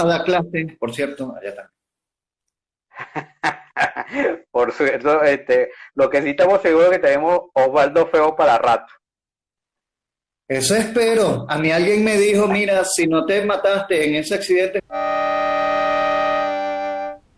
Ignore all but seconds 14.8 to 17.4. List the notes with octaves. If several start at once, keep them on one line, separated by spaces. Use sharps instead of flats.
D4 D#5 G5